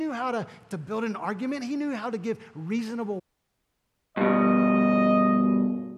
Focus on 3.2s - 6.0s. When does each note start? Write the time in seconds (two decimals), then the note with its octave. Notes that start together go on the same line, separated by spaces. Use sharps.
4.17 G2 B2 D#5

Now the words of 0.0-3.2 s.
knew how to, to build an argument. He knew how to give reasonable